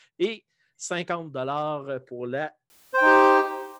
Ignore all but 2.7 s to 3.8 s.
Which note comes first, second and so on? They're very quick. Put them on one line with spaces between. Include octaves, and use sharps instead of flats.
C5 G5 D#4 G4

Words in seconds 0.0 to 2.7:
et 50 pour la